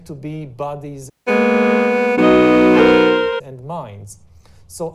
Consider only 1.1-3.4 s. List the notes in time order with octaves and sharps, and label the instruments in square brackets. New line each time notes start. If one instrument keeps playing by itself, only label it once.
[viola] G#3 A#3 [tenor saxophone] B3
[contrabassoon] B1 [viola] F#3 D#5 [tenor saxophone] B3
[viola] A#4 C5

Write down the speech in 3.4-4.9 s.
and minds. So